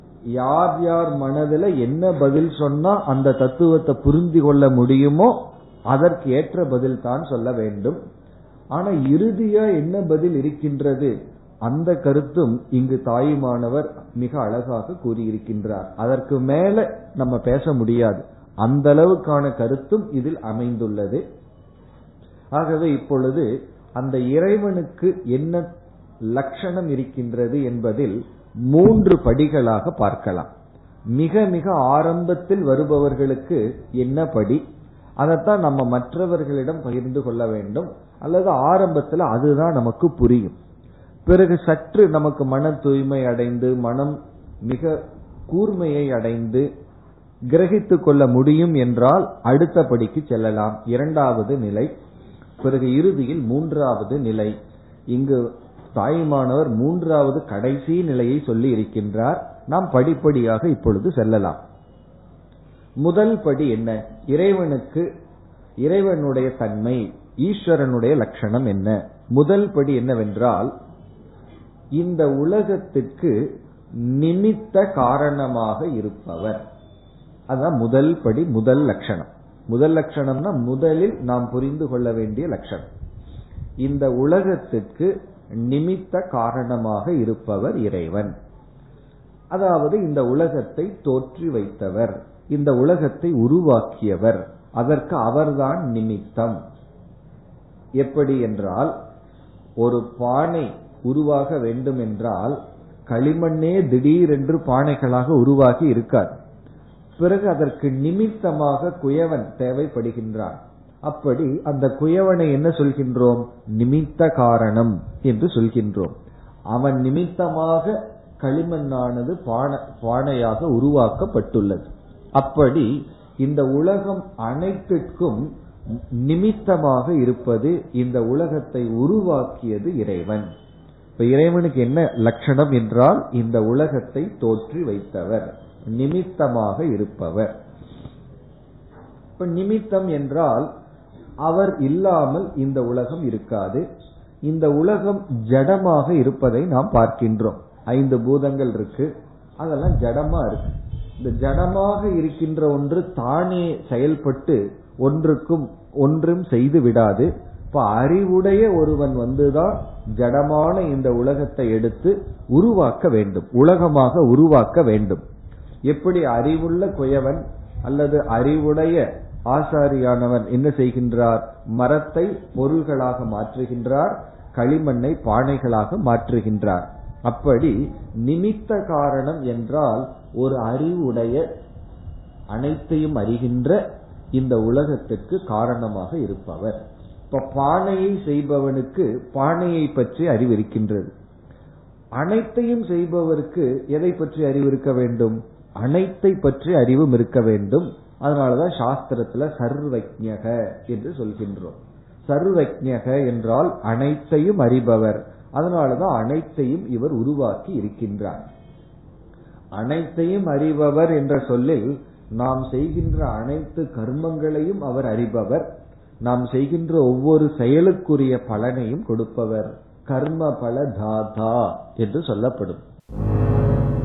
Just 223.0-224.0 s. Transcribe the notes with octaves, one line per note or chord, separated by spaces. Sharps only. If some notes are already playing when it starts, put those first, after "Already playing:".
G#1 E2 A#2 C#3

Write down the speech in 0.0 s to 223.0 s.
யார் யார் மனதில் என்ன பதில் சொன்னா அந்த தத்துவத்தை புரிந்து கொள்ள முடியுமோ அதற்கு ஏற்ற பதில் தான் சொல்ல வேண்டும். ஆனா இறுதியா என்ன பதில் இருக்கின்றது? அந்த கருத்தும் இங்கு தாயுமானவர் மிக அழகாக கூறியிருக்கின்றார். அதற்கு மேல நம்ம பேச முடியாது. அந்த அளவுக்கான கருத்தும் இதில் அமைந்துள்ளது. ஆகவே இப்பொழுது அந்த இறைவனுக்கு என்ன லட்சணம் இருக்கின்றது என்பதில் மூன்று படிகளாக பார்க்கலாம். மிக மிக ஆரம்பத்தில் வருபவர்களுக்கு என்ன படி? அதைத்தான் நம்ம மற்றவர்களிடம் பகிர்ந்து கொள்ள வேண்டும். அல்லது ஆரம்பத்தில் அதுதான் நமக்கு புரியும். பிறகு சற்று நமக்கு மன தூய்மை அடைந்து மனம் மிக கூர்மையை அடைந்து கிரகித்து கொள்ள முடியும் என்றால் அடுத்த படிக்கு செல்லலாம். இரண்டாவது நிலை பிறகு இறுதியில் மூன்றாவது நிலை. இங்கு தாயுமானவர் மூன்றாவது கடைசி நிலையை சொல்லி இருக்கின்றார். நாம் படிப்படியாக இப்பொழுது செல்லலாம். முதல் படி என்ன? இறைவனுக்கு இறைவனுடைய தன்மை ஈஸ்வரனுடைய லட்சணம் என்ன? முதல் படி என்னவென்றால் இந்த உலகத்திற்கு நிமித்த காரணமாக இருப்பவர். அதான் முதல் படி முதல் லட்சணம். முதல் லட்சணம்னா முதலில் நாம் புரிந்து கொள்ள வேண்டிய லட்சணம். இந்த உலகத்திற்கு நிமித்த காரணமாக இருப்பவர் இறைவன். அதாவது இந்த உலகத்தை தோற்றி வைத்தவர். இந்த உலகத்தை உருவாக்கியவர். அதற்கு அவர்தான் நிமித்தம். எப்படி என்றால் ஒரு பானை உருவாக வேண்டும் என்றால் களிமண்ணே திடீரென்று பானைகளாக உருவாகி இருக்காது. பிறகு அதற்கு நிமித்தமாக குயவன் தேவைப்படுகின்றான். அப்படி அந்த குயவனை என்ன சொல்கின்றோம்? நிமித்த காரணம் என்று சொல்கின்றோம். அவன் நிமித்தமாக களிமண்ணானது பானையாக உருவாக்கப்பட்டுள்ளது. அப்படி இந்த உலகம் அனைத்திற்கும் நிமித்தமாக இருப்பது இந்த உலகத்தை உருவாக்கியது இறைவன். இப்ப இறைவனுக்கு என்ன லட்சணம் என்றால் இந்த உலகத்தை தோற்றி வைத்தவர் நிமித்தமாக இருப்பவர். இப்ப நிமித்தம் என்றால் அவர் இல்லாமல் இந்த உலகம் இருக்காது. இந்த உலகம் ஜடமாக இருப்பதை நாம் பார்க்கின்றோம். ஐந்து பூதங்கள் இருக்கு அதெல்லாம் ஜடமா இருக்கு. இந்த ஜடமாக இருக்கின்ற ஒன்று தானே செயல்பட்டு ஒன்றுக்கும் ஒன்றும் செய்து விடாது. இப்ப அறிவுடைய ஒருவன் வந்துதான் ஜடமான இந்த உலகத்தை எடுத்து உருவாக்க வேண்டும். உலகமாக உருவாக்க வேண்டும். எப்படி அறிவுள்ள குயவன் அல்லது அறிவுடைய ஆசாரியானவன் என்ன செய்கின்றார்? மரத்தை பொருள்களாக மாற்றுகின்றார் களிமண்ணை பானைகளாக மாற்றுகின்றார். அப்படி நிமித்த காரணம் என்றால் ஒரு அறிவுடைய அனைத்தையும் அறிகின்ற இந்த உலகத்துக்கு காரணமாக இருப்பவர். இப்ப பானையை செய்பவனுக்கு பானையை பற்றி அறிவு இருக்கின்றது அனைத்தையும் செய்பவருக்கு எதை பற்றி அறிவு இருக்க வேண்டும்? அனைத்தை பற்றி அறிவும் இருக்க வேண்டும். அதனாலதான் சாஸ்திரத்துல சர்வஜக என்று சொல்கின்றோம். சர்வஜக என்றால் அனைத்தையும் அறிபவர். அதனாலதான் அனைத்தையும் இவர் உருவாக்கி இருக்கின்றார். அனைத்தையும் அறிபவர் என்ற சொல்லில் நாம் செய்கின்ற அனைத்து கர்மங்களையும் அவர் அறிபவர். நாம் செய்கின்ற ஒவ்வொரு செயலுக்குரிய பலனையும் கொடுப்பவர். கர்ம பல தாதா என்று சொல்லப்படும்.